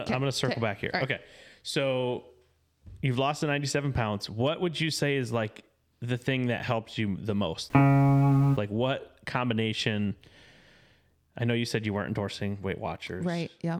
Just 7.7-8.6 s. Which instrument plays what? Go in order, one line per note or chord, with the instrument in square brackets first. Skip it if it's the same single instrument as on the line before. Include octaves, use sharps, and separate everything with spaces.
[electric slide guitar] C#3